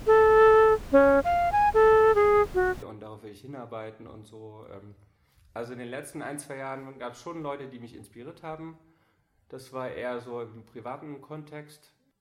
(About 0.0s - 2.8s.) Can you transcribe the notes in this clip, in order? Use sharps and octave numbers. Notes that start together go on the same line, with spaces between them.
A4
C#4
F5
G#5
A4
G#4
F#4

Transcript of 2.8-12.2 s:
und darauf will ich hinarbeiten und so. Ähm, also in den letzten ein, zwei Jahren gab es schon Leute, die mich inspiriert haben. Das war eher so im privaten Kontext